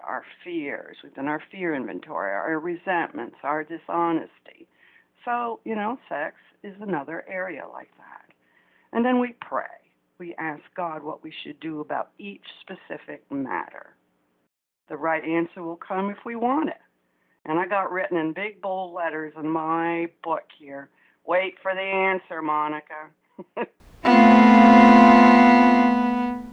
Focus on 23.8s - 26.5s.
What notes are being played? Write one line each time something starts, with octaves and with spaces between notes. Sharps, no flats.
A3 B3 C4 F4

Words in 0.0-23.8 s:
Our fears. We've done our fear inventory, our resentments, our dishonesty. So, you know, sex is another area like that. And then we pray. We ask God what we should do about each specific matter. The right answer will come if we want it. And I got written in big bold letters in my book here Wait for the answer, Monica.